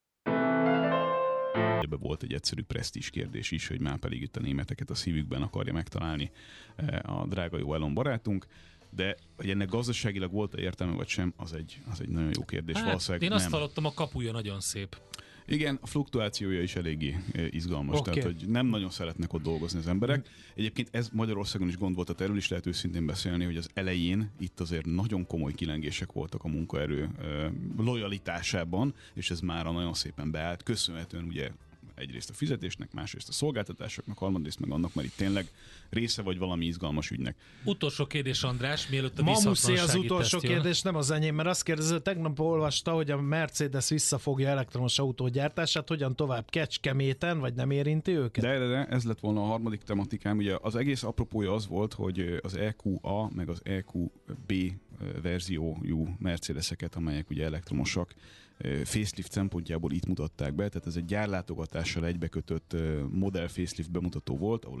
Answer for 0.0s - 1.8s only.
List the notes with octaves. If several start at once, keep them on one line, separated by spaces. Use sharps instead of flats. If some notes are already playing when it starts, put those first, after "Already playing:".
C3 E3 A3 B4
F5
E5
D5
C5
A2 F3 A3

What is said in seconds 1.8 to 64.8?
ebbe volt egy egyszerű presztízs kérdés is, hogy már pedig itt a németeket a szívükben akarja megtalálni a drága jó Elon barátunk de hogy ennek gazdaságilag volt-e értelme vagy sem, az egy, az egy nagyon jó kérdés. Hát, Valószínűleg én azt nem. hallottam, a kapuja nagyon szép. Igen, a fluktuációja is eléggé izgalmas, okay. tehát hogy nem nagyon szeretnek ott dolgozni az emberek. Egyébként ez Magyarországon is gond volt, tehát erről is lehet őszintén beszélni, hogy az elején itt azért nagyon komoly kilengések voltak a munkaerő lojalitásában, és ez már nagyon szépen beállt, köszönhetően ugye egyrészt a fizetésnek, másrészt a szolgáltatásoknak, harmadrészt meg annak, mert itt tényleg része vagy valami izgalmas ügynek. Utolsó kérdés, András, mielőtt a Mamuszi az utolsó kérdés, nem az enyém, mert azt kérdező, tegnap olvasta, hogy a Mercedes visszafogja elektromos autógyártását, hogyan tovább Kecskeméten, vagy nem érinti őket? De, de, de, ez lett volna a harmadik tematikám. Ugye az egész apropója az volt, hogy az EQA meg az EQB verziójú Mercedeseket, amelyek ugye elektromosak, facelift szempontjából itt mutatták be, tehát ez egy gyárlátogatással egybekötött modell facelift bemutató volt, ahol